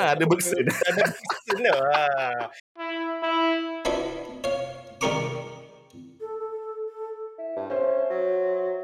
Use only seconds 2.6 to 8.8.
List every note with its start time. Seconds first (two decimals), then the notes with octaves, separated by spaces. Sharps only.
2.78 E4
3.23 E4
3.85 D4 E4 F#4 B4 D#5 E5
4.44 C#5 F5
5.01 D#3 G3 G#4 A#4 C#6 D6
6.21 A4
6.39 A4
6.88 A4
7.38 E4
7.56 G2
7.70 C#4 C5 E5
8.10 F#3